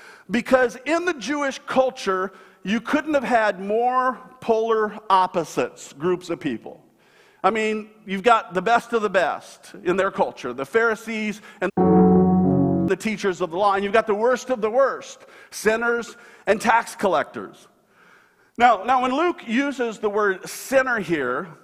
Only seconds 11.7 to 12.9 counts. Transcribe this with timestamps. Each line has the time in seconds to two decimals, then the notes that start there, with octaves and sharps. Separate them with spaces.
11.77 F#2 E3 F#3 C#4 A4
12.11 F#3
12.44 C#3